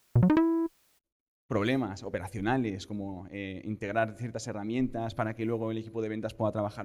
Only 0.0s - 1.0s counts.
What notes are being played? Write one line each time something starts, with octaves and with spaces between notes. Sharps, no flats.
B2
F#3
D#4
E4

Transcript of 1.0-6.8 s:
problemas operacionales como integrar ciertas herramientas para que luego el equipo de ventas pueda trabajar